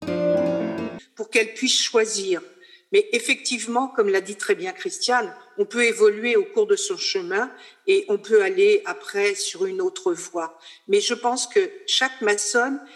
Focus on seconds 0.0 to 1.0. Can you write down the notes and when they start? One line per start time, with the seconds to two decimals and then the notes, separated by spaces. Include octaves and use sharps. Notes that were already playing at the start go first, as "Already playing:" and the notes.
0.02 D#4
0.07 F3 D4
0.34 A2 C4
0.46 C#4
0.60 A3
0.78 A#3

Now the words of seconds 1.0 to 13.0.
pour qu'elle puisse choisir. Mais effectivement, comme l'a dit très bien Christiane, on peut évoluer au cours de son chemin et on peut aller après sur une autre voie. Mais je pense que chaque maçonne